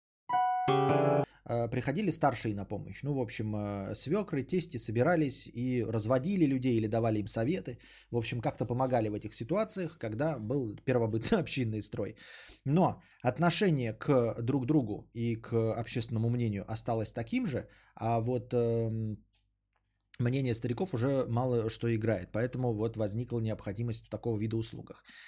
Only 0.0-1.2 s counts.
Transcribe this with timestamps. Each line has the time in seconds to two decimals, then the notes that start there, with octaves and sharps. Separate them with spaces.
0.29 F#5 B5
0.68 C#3 G4 C#6
0.89 D3 E3 D4